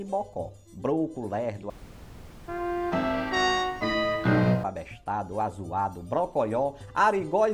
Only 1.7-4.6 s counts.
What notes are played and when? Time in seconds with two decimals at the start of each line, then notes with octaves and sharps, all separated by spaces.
2.48 F4 G4
2.92 G#1 C4 E5 A5
3.32 F#4 A#5
3.82 A2 D#5 B5
4.25 B1 G#2 G3 C5 D#5